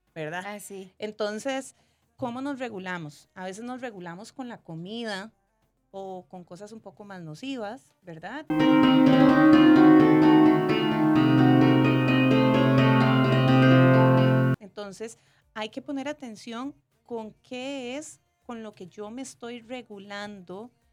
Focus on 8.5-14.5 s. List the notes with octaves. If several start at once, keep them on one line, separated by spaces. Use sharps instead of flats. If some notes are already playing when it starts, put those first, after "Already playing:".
Already playing: D#3 C5
C4 A#4
D#3 C4
D#3 C#4
C4
C#4
D#3 D#4
C4 F4
D#3 F#4
D#3 A4
A3 F#4
D#3
A3 F4
D#3
C3 D#4
C4 F#4
A3 A#4
A3 D#5
C4 D#5
A3 C5
C3 C#5
A3 D#5
C4 F5
C3
D#5
C3
C5
F3
A3
A3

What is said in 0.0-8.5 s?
¿verdad? Ah, sí. Entonces, ¿cómo nos regulamos? A veces nos regulamos con la comida, o con cosas un poco más nocivas, ¿verdad?